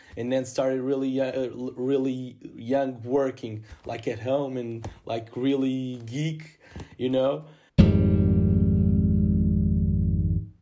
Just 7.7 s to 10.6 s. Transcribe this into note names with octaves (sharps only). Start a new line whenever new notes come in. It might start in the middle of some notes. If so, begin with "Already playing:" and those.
G#1 F2 G#2 G3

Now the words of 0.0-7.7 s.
and then started really uh, really young working like at home and like really geek you know